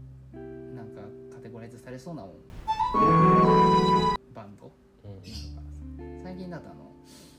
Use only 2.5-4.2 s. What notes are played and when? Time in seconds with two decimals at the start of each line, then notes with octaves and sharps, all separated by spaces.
2.68 A5
2.80 B5
2.94 G#3 C#6
3.01 D3
3.06 E3
3.19 F#3
3.31 G#3
3.44 A3 B5
3.95 G#4